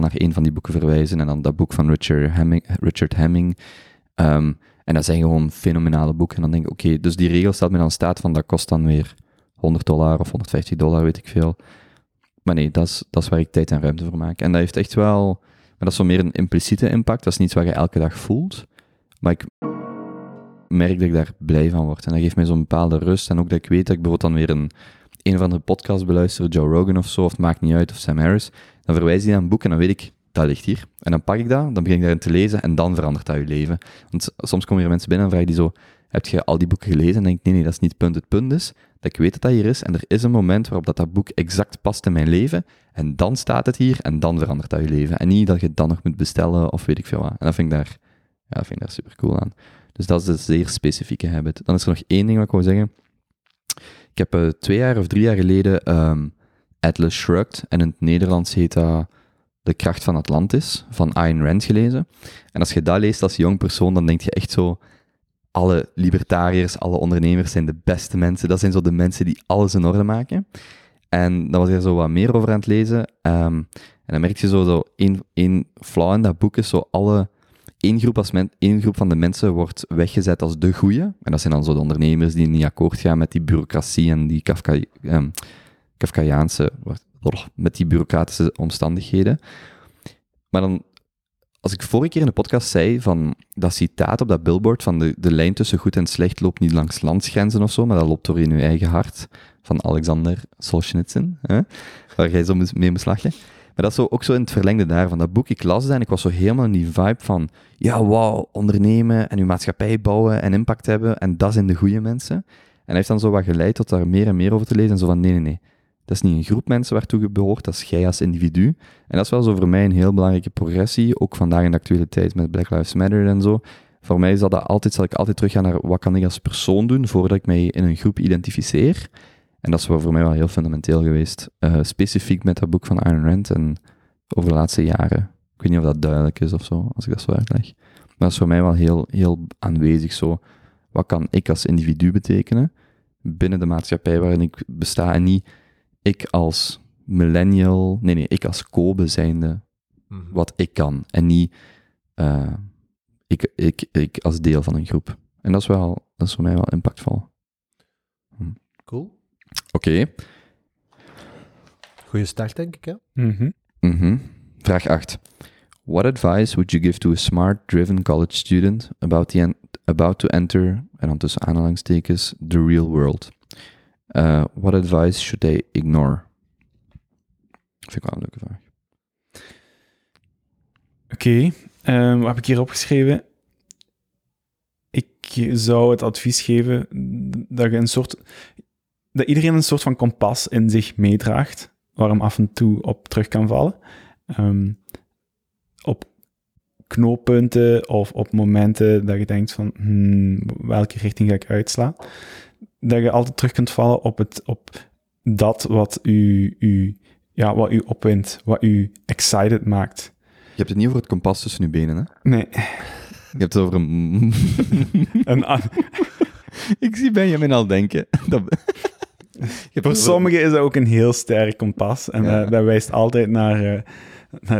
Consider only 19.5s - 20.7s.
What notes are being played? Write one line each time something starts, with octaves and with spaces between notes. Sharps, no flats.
F#1 G#2 A#3 A#4 C#6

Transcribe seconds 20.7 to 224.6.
merk dat ik daar blij van word. En dat geeft mij zo'n bepaalde rust. En ook dat ik weet dat ik bijvoorbeeld dan weer een, een of andere podcast beluister, Joe Rogan of zo, of het maakt niet uit, of Sam Harris. Dan verwijs hij naar een boek en dan weet ik, dat ligt hier. En dan pak ik dat, dan begin ik daarin te lezen en dan verandert dat je leven. Want soms komen er mensen binnen en vragen die zo, heb je al die boeken gelezen? En denk nee, nee, dat is niet het punt. Het punt is dat ik weet dat dat hier is en er is een moment waarop dat, dat boek exact past in mijn leven en dan staat het hier en dan verandert dat je leven. En niet dat je het dan nog moet bestellen of weet ik veel wat. En dat vind ik daar, ja, vind ik daar super cool aan. Dus dat is een zeer specifieke habit. Dan is er nog één ding wat ik wil zeggen. Ik heb uh, twee jaar of drie jaar geleden um, Atlas Shrugged en in het Nederlands heet dat De kracht van Atlantis van Ayn Rand gelezen. En als je dat leest als jong persoon, dan denk je echt zo, alle libertariërs, alle ondernemers zijn de beste mensen. Dat zijn zo de mensen die alles in orde maken. En dan was ik er zo wat meer over aan het lezen. Um, en dan merk je zo, zo één, één flauw in dat boek is zo alle... Één groep, als één groep van de mensen wordt weggezet als de goeie. En dat zijn dan zo de ondernemers die niet akkoord gaan met die bureaucratie en die Kafka, um, Kafkaiaanse... Met die bureaucratische omstandigheden. Maar dan als ik vorige keer in de podcast zei van dat citaat op dat billboard van de, de lijn tussen goed en slecht loopt niet langs landsgrenzen of zo, maar dat loopt door in uw eigen hart, van Alexander Solzhenitsyn, hè, waar jij zo mee beslag je. Maar dat is zo, ook zo in het verlengde daarvan. Dat boek, ik las het en ik was zo helemaal in die vibe van, ja, wauw, ondernemen en uw maatschappij bouwen en impact hebben, en dat zijn de goede mensen. En hij heeft dan zo wat geleid tot daar meer en meer over te lezen, en zo van, nee, nee, nee, dat is niet een groep mensen waartoe je behoort, dat is jij als individu. En dat is wel zo voor mij een heel belangrijke progressie, ook vandaag in de actualiteit met Black Lives Matter en zo. Voor mij zal, dat altijd, zal ik altijd teruggaan naar wat kan ik als persoon doen voordat ik mij in een groep identificeer. En dat is voor mij wel heel fundamenteel geweest. Uh, specifiek met dat boek van Ayn Rand en over de laatste jaren. Ik weet niet of dat duidelijk is of zo, als ik dat zo uitleg. Maar dat is voor mij wel heel, heel aanwezig zo. Wat kan ik als individu betekenen binnen de maatschappij waarin ik besta en niet ik als millennial, nee, nee, ik als Kobe zijnde, mm wat ik kan. En niet uh, ik, ik, ik als deel van een groep. En dat is wel, dat is voor mij wel impactvol. Hm. Cool. Oké. Goeie start, denk ik, hè? Mhm. Mhm. Vraag 8. What advice would you give to a smart, driven college student about, the en- about to enter, en dan tussen aanhalingstekens, the real world? Uh, what advice should they ignore? Vind ik wel een leuke vraag. Oké, ehm, wat heb ik hier opgeschreven? Ik zou het advies geven dat je een soort... Dat iedereen een soort van kompas in zich meedraagt, waar hem af en toe op terug kan vallen. Ehm, op knooppunten of op momenten dat je denkt van, hmm, welke richting ga ik uitslaan? Dat je altijd terug kunt vallen op, het, op dat wat u, u, ja, wat u opwint, wat u excited maakt. Je hebt het niet over het kompas tussen je benen, hè? Nee, Je hebt het over een... een, a- ik zie Benjamin al denken. Dat... Voor sommigen is dat ook een heel sterk kompas. En Ja. dat, dat wijst altijd naar, eh, naar